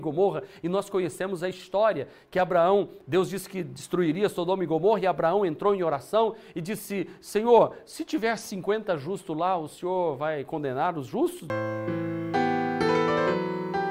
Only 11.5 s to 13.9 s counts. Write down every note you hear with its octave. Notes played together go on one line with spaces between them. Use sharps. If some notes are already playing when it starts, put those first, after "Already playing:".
Already playing: A2 C5
E3
B3 G4
E3 A4
B4
A4
D5
C5
F#3 B4
G4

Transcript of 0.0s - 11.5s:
Gomorra, e nós conhecemos a história que Abraão, Deus disse que destruiria Sodoma e Gomorra, e Abraão entrou em oração e disse: Senhor, se tiver 50 justos lá, o Senhor vai condenar os justos?